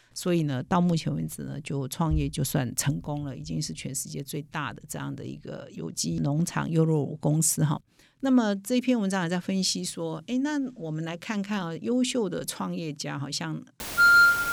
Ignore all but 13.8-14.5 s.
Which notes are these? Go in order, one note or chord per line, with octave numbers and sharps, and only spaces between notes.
F6